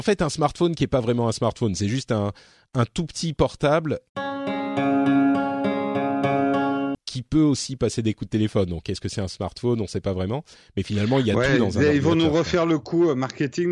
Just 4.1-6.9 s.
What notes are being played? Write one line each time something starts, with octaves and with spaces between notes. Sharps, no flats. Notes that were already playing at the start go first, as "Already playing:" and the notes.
C#4
G#3
C#3
C#3
C#4
G#3
C#3
C#3
C#4